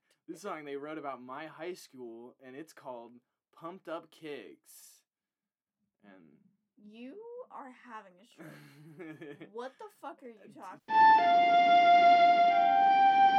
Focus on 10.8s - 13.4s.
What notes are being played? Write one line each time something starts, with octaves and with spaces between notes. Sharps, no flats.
A5
F5
G5